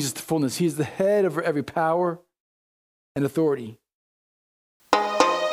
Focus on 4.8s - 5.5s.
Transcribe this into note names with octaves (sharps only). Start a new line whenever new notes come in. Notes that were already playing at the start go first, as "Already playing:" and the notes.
G#3 D#5
F3